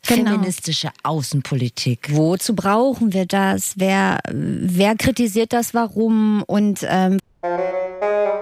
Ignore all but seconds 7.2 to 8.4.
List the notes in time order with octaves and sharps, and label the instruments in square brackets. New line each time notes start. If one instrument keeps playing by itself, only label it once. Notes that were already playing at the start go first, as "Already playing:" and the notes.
[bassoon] F3
F#3
F#3
G#3
G3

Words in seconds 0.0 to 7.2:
Genau. feministische Außenpolitik? Wozu brauchen wir das? Wer, wer kritisiert das? Warum? Und ähm,